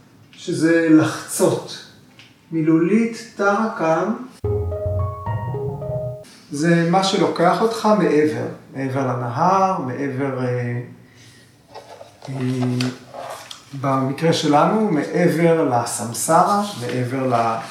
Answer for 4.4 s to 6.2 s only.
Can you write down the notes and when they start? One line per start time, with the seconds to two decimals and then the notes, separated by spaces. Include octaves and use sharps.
4.44 F2 G#2 G#4
4.72 D#5
4.85 F#2 A#2
4.99 C#6
5.26 G#2 B2 A#5
5.47 B2 D#3
5.54 G#4
5.68 C#3 F3
5.82 D#5
5.89 B2 D#3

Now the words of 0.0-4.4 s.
שזה לחצות. מילולית, טרקם,